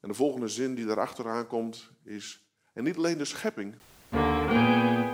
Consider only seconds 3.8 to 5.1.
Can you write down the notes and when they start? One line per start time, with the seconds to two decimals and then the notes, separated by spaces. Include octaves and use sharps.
4.14 D#2 D3 A#3
4.51 A#2 A#3 B3 G#4 G5